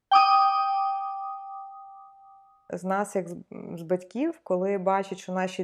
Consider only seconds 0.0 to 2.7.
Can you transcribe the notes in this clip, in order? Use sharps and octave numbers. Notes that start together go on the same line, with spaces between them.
G5 D6 D#6